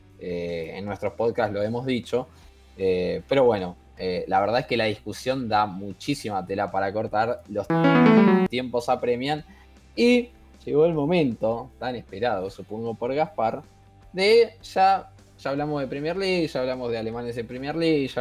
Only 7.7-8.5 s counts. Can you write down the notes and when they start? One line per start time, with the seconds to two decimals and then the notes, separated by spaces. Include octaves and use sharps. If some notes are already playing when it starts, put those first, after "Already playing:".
Already playing: E3
7.84 C#4
7.95 B3
8.06 A3
8.17 G3
8.27 F#3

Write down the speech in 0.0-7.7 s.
en nuestros podcasts lo hemos dicho. pero bueno, eh, la verdad es que la discusión da muchísima tela para cortar, los